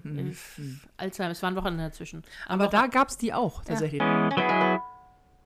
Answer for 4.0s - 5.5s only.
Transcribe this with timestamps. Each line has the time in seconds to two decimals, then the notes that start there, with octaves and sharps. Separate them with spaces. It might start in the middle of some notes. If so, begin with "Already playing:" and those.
Already playing: E3 G#3 B3 C#4
4.31 C#4
4.37 F#3 B3 E4 G#4
4.49 G#3
4.61 B3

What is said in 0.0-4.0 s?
Mhm. Äh, Alzheimer, es waren Wochen dazwischen. Aber da gab es die auch, tatsächlich.